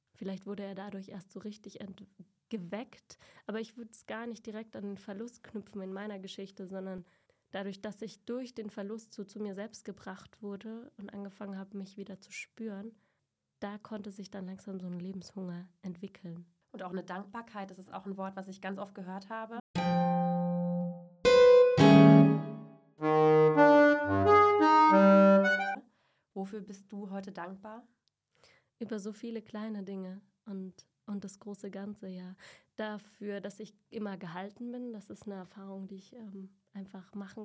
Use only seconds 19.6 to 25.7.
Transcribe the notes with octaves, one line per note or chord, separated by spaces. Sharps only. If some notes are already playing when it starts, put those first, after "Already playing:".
F3 G5
B4 C5
D#3 G3 A3 C#4 G#4
D#3
D4
G2
G#4
D#4
G3
F#5
G5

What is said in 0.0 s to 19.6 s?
Vielleicht wurde er dadurch erst so richtig geweckt. Aber ich würde es gar nicht direkt an den Verlust knüpfen in meiner Geschichte, sondern dadurch, dass ich durch den Verlust so zu mir selbst gebracht wurde und angefangen habe, mich wieder zu spüren, da konnte sich dann langsam so ein Lebenshunger entwickeln. Und auch eine Dankbarkeit, das ist auch ein Wort, was ich ganz oft gehört habe.